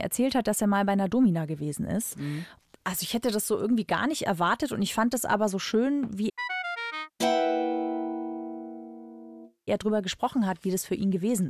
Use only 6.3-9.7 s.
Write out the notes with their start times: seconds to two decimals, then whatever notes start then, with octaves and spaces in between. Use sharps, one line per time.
6.38 B5
6.49 F#5
6.64 F5
6.77 A#4
6.92 D#4
7.20 A#3 E4 B4 E5 F#5 G5